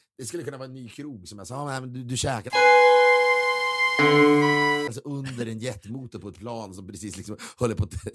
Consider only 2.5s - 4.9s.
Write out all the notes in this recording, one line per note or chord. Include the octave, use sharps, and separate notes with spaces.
B4 G#5 C6
D3
B5